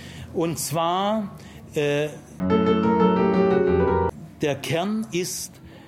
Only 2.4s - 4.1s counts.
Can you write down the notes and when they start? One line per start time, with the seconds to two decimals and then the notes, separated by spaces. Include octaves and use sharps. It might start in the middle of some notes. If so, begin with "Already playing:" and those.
Already playing: F#2
2.50 A2 A4
2.66 A2 A4
2.83 A2 A#4
3.00 F#3 A4
3.16 A2 G4
3.33 F#3 G4
3.50 C#3 F#4
3.67 F2 G4
3.80 B4
3.84 F2 A#4